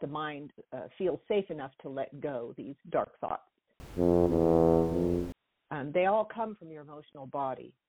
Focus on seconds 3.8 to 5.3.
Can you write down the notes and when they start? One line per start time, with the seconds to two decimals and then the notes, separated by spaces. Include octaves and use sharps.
3.98 F2
4.29 E2
4.91 F2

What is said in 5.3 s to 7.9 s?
Um, they all come from your emotional body.